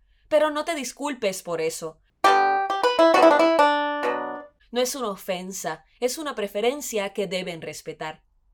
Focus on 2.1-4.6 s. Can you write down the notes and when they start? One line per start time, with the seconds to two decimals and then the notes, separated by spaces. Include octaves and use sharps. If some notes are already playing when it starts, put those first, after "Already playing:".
2.24 D3 G3 B3 G4
2.70 G4
2.83 B4
2.99 E4
3.14 D3 G3 B3 F#4
3.22 E4
3.31 D4
3.39 E4
3.59 D4
4.03 B2 F#3 B3